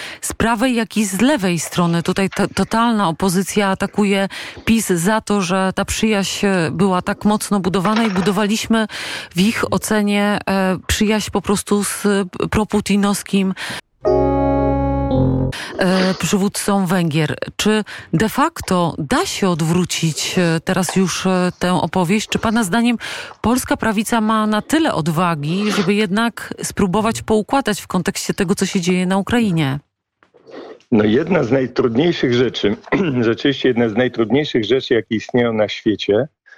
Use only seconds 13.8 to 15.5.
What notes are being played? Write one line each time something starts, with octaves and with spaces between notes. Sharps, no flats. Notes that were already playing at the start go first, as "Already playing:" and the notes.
C2 C#4 F#4 G#4 D#5
F1 C4